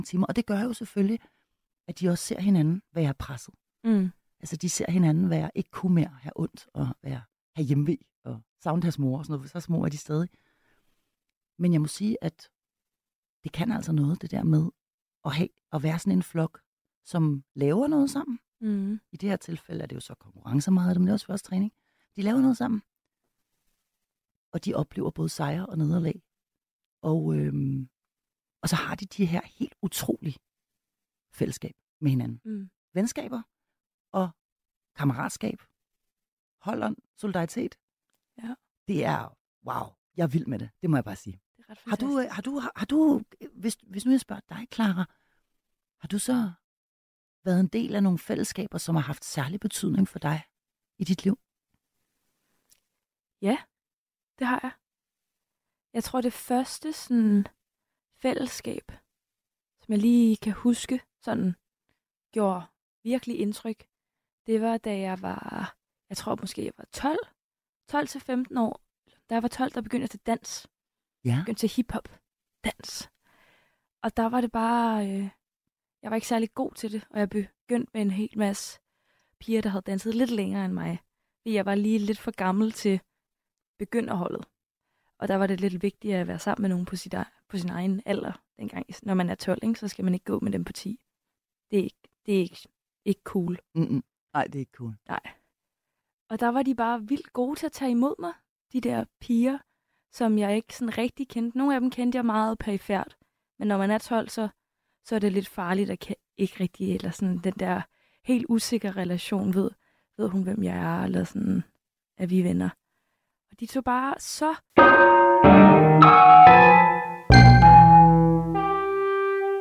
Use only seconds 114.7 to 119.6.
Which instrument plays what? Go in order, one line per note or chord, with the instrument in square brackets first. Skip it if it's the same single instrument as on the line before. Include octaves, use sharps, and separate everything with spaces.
[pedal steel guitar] F4 C#5 A#5 D#6 G6
D3 G3 A3 D#4
D#3
F#5 G#5 C#6 D#6 E6
F3 B4 G#5 A5
[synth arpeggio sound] B1 G5 C7
[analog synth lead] E3 [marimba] G#5
[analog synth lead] G4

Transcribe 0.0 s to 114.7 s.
timer, og det gør jo selvfølgelig, at de også ser hinanden være presset. Mm. Altså, de ser hinanden være ikke kunne mere have ondt, og være have hjemve, og savne deres mor, og sådan noget, så små er de stadig. Men jeg må sige, at det kan altså noget, det der med at, have, at være sådan en flok, som laver noget sammen. Mm. I det her tilfælde er det jo så konkurrencer meget, men det er også først træning. De laver noget sammen. Og de oplever både sejre og nederlag. Og, øhm, og så har de de her helt utrolige fællesskab med hinanden. Mm. Venskaber og kammeratskab. Holdånd, solidaritet. Ja. Det er, wow, jeg er vild med det. Det må jeg bare sige. Det er ret har du, har du, har, har du hvis, hvis nu jeg spørger dig, Clara, har du så været en del af nogle fællesskaber, som har haft særlig betydning for dig i dit liv? Ja, det har jeg. Jeg tror, det første sådan, fællesskab, som jeg lige kan huske, sådan gjorde virkelig indtryk, det var, da jeg var, jeg tror måske, jeg var 12, 12 til 15 år. Da jeg var 12, der begyndte jeg til dans. Ja. Jeg begyndte til hiphop, dans. Og der var det bare, øh, jeg var ikke særlig god til det, og jeg begyndte med en hel masse piger, der havde danset lidt længere end mig. Fordi jeg var lige lidt for gammel til begynderholdet. Og der var det lidt vigtigt at være sammen med nogen på, sit, på sin egen alder dengang. Når man er 12, ikke, så skal man ikke gå med dem på 10. Det er ikke, det er ikke, ikke cool. Mm-mm. Nej, det er ikke cool. Nej. Og der var de bare vildt gode til at tage imod mig, de der piger, som jeg ikke sådan rigtig kendte. Nogle af dem kendte jeg meget perifært, men når man er 12, så, så er det lidt farligt at ikke rigtig, eller sådan den der helt usikre relation, ved, ved hun, hvem jeg er, eller sådan, at vi er venner. Og de tog bare så